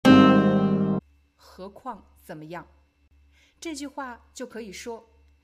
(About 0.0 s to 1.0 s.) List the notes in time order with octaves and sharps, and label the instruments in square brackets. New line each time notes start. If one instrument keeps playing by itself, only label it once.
[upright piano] G#1 G#2 D#3 G3 [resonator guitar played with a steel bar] C4